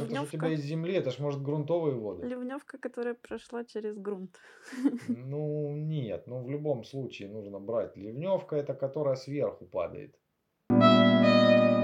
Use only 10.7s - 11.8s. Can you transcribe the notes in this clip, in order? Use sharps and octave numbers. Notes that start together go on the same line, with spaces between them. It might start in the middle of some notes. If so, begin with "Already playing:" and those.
Already playing: A#2 G3 B3 D4
E5
D#5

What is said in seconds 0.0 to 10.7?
это же у тебя из земли, это ж может грунтовые воды. Ливневка, которая прошла через грунт. Ну, нет, ну в любом случае нужно брать. Ливневка это которая сверху падает.